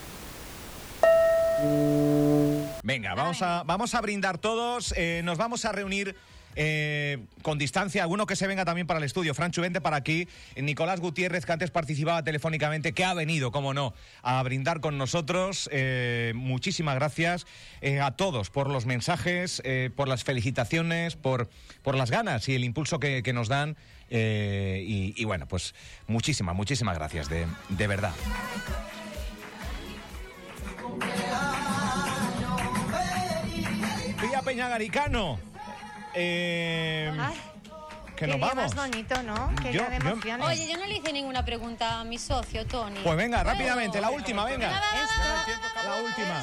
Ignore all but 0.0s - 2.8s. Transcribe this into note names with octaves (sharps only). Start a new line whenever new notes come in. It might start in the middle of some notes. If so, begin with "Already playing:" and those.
E5
D3